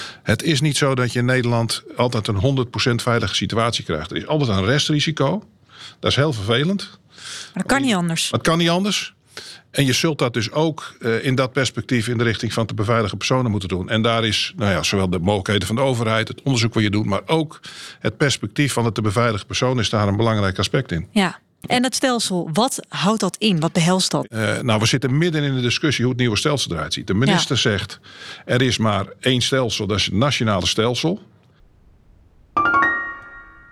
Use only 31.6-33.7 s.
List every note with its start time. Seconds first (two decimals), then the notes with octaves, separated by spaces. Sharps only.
32.57 D6
32.65 F6
32.74 C#6
32.82 A#6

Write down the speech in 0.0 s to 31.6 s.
Het is niet zo dat je in Nederland altijd een 100% veilige situatie krijgt. Er is altijd een restrisico. Dat is heel vervelend. maar dat kan niet anders. Het kan niet anders. En je zult dat dus ook eh, in dat perspectief in de richting van te beveiligen personen moeten doen. En daar is nou ja, zowel de mogelijkheden van de overheid, het onderzoek wat je doet, maar ook het perspectief van het te beveiligen persoon is daar een belangrijk aspect in. Ja. En het stelsel, wat houdt dat in? Wat behelst dat? Eh, nou, we zitten midden in de discussie hoe het nieuwe stelsel eruit ziet. De minister zegt, er is maar één stelsel, dat is het nationale stelsel.